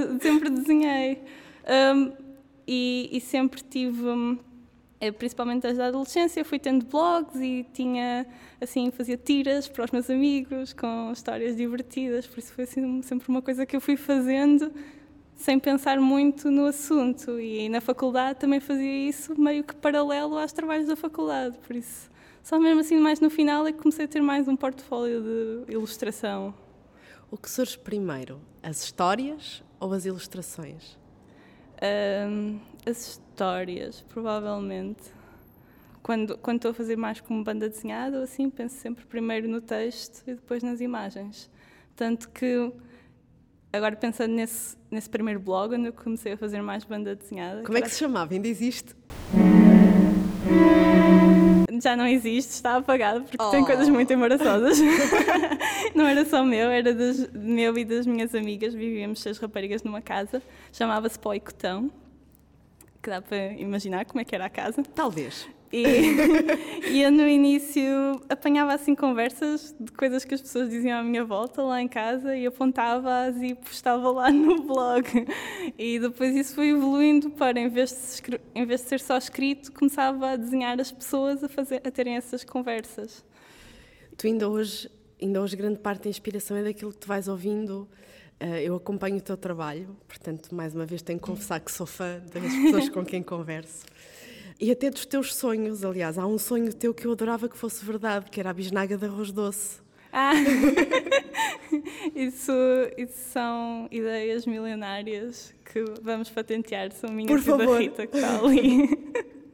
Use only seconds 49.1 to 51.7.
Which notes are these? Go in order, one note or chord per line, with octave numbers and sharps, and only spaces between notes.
F3 F#3 G#3 A3 D#4
F#3 D#4 E4